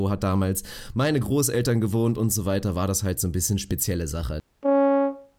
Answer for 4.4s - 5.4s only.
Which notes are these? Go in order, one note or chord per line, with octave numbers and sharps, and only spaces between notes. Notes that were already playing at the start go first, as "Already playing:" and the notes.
C#4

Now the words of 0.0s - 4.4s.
wo hat damals meine Großeltern gewohnt und so weiter, war das halt so ein bisschen spezielle Sache.